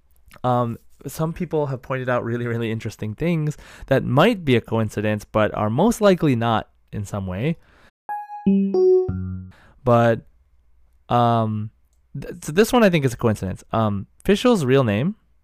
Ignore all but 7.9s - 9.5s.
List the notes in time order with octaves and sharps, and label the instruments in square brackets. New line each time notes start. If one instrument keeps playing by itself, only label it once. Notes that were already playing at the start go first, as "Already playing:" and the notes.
[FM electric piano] G#5
G3
F#4
F#2